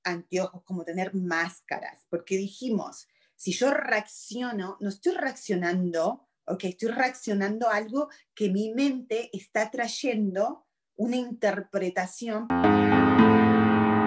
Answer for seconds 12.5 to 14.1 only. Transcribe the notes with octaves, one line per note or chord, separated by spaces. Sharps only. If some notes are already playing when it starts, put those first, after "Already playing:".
Already playing: F2
G#2
F2
A2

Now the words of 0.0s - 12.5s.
anteojos, como tener máscaras, porque dijimos Si yo reacciono, no estoy reaccionando, ok, estoy reaccionando a algo que mi mente está trayendo una interpretación,